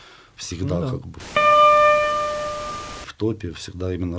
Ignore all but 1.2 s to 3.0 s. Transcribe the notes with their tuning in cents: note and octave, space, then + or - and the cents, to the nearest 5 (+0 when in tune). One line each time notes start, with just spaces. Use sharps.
D5 +30